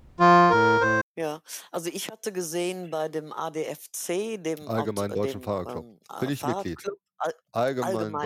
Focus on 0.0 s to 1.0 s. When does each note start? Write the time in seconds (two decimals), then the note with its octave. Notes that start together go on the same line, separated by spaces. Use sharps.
0.20 F3 F4
0.50 A2 A#4
0.81 A2 C5